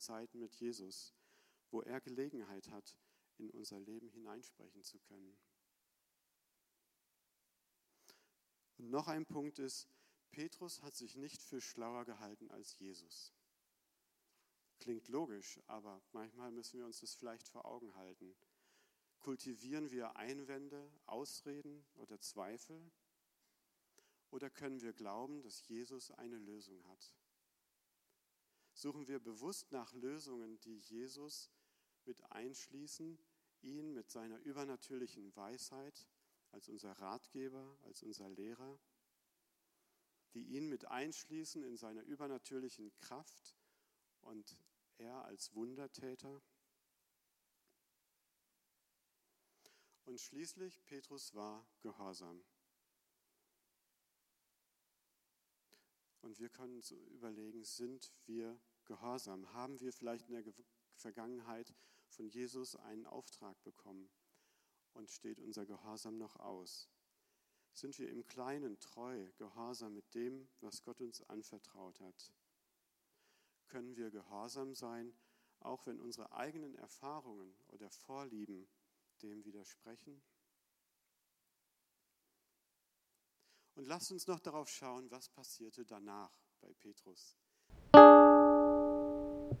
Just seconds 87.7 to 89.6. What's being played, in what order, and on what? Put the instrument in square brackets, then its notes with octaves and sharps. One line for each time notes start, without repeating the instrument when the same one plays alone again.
[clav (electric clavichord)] D4 G#4